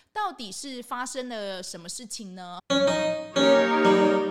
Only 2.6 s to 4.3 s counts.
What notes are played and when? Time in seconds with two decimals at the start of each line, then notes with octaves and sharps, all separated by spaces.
2.70 C#4
2.87 D#4
3.36 A#3 C#4 D#4 G4 A#4 C#5
3.85 G3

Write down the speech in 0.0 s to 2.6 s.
到底是发生了什么事情呢？